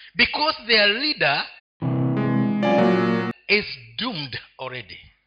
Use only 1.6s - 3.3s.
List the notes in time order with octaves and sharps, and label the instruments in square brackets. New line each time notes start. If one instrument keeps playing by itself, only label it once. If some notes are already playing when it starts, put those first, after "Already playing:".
[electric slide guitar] C3 E3
[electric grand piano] G#3
[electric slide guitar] F#3 C#4 F4 [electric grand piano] D5 G#5
[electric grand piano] A#2 F#3 [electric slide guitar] A#3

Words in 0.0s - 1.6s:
Because their leader